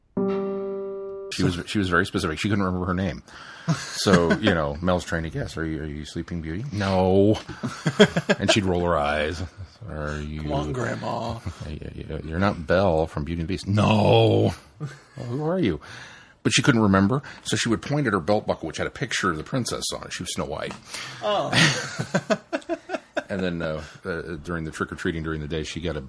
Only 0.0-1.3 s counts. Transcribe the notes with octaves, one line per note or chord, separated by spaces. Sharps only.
G3